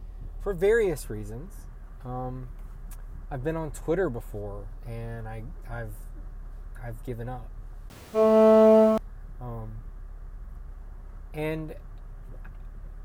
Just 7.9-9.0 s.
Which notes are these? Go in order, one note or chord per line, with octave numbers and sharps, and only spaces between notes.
A3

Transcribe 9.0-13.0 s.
Um, and